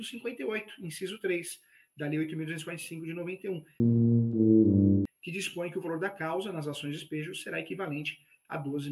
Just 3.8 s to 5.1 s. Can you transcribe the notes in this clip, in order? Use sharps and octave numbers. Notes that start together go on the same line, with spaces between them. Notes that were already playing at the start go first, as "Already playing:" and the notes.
Already playing: A#2
A2
G2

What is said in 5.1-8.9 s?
que dispõe que o valor da causa nas ações de despejo será equivalente a 12